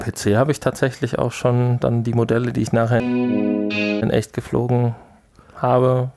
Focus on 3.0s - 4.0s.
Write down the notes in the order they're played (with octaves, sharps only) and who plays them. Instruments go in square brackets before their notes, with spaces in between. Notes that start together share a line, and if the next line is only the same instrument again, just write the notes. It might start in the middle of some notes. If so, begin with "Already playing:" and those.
Already playing: [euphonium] B2 [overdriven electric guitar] B3
[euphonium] G#2
[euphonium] G#2 [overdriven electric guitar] G#3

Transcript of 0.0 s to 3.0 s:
PC habe ich tatsächlich auch schon dann die Modelle, die ich nachher